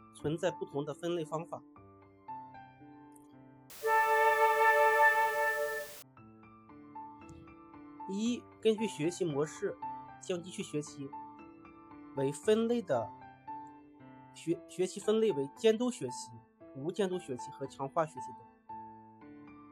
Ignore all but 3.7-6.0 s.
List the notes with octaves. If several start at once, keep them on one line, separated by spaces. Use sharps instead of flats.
A4 D5